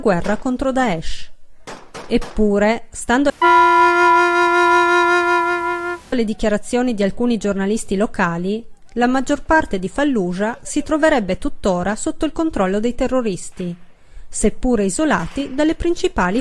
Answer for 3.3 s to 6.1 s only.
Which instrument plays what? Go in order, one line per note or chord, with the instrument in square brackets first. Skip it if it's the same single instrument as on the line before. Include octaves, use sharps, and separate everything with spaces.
[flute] F4 [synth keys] B5